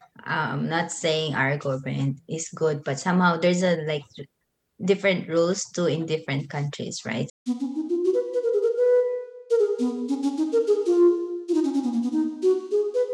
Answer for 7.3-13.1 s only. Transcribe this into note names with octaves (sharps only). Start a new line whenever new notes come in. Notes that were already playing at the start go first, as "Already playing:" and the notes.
B3
C#4
D#4
F4
F#4
B4
B4
A#4
G#4
A#4
B4
A#4
G#4
B3
C#4
C#4
D#4
A#4
G#4
F4
F4
D#4
C#4
C#4
B3
A#3
B3
D#4
F#4
G#4
B4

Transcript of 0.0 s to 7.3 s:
I'm not saying our government is good, but somehow there's a like different rules too in different countries, right?